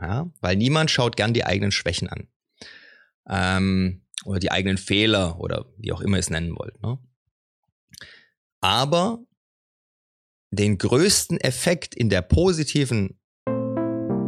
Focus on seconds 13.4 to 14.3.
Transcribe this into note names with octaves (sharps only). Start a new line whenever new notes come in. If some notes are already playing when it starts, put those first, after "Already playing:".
A#2 A3 C4 C5
E4
C3 G3 A#3